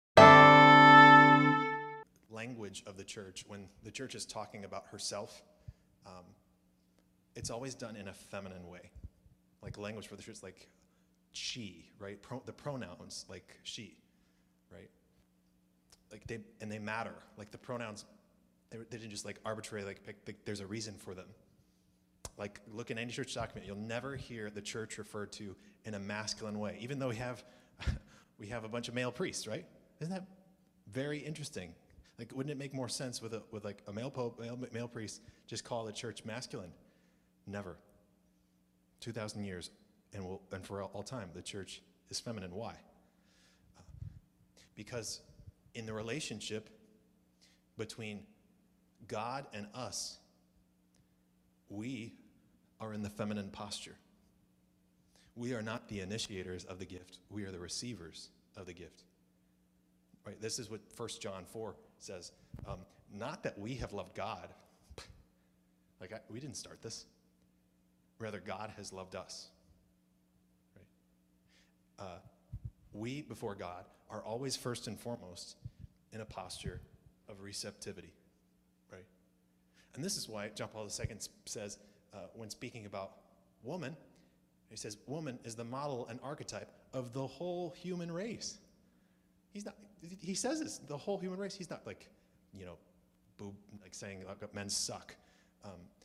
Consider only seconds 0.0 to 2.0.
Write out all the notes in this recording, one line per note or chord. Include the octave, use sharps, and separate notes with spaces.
D3 G3 C4 D4 A4 E5 A5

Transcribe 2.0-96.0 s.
language of the church when the church is talking about herself, um, it's always done in a feminine way. Like language for the church, like she, right? Pro, the pronouns, like she, right? Like they, and they matter. Like the pronouns, they, they didn't just like arbitrarily like pick, there's a reason for them. Like look in any church document, you'll never hear the church referred to in a masculine way, even though we have, we have a bunch of male priests, right? Isn't that very interesting? Like, wouldn't it make more sense with a, with like a male pope, male, male priest, just call the church masculine? Never. 2,000 years, and, will, and for all time, the church is feminine. Why? Uh, because in the relationship between God and us, we are in the feminine posture. We are not the initiators of the gift, we are the receivers of the gift. Right? This is what 1 John 4 says. Um, not that we have loved God. like, I, we didn't start this. Rather, God has loved us. Right? Uh, we, before God, are always first and foremost in a posture of receptivity. And this is why John Paul II says, uh, when speaking about woman, he says, woman is the model and archetype of the whole human race. He's not, he says this, the whole human race. He's not like, you know, boob, like saying like, men suck. Um,